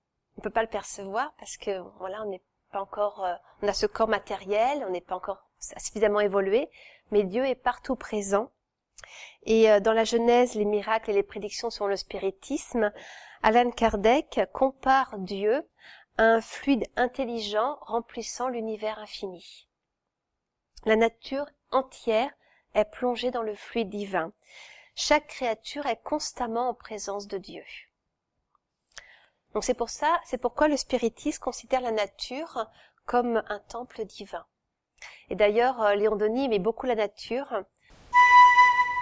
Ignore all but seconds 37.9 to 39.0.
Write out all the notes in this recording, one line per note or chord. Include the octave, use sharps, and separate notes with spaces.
B5